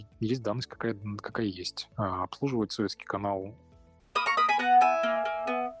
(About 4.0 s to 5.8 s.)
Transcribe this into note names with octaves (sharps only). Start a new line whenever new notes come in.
A#3 B5 D#6
A#5 C#6
A#3 B5 D#6
G#5 B5
B3 F#5 A#5
E4 E5 G#5
A#3
A#3
B3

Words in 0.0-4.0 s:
есть данность какая, какая есть. А, обслуживать советский канал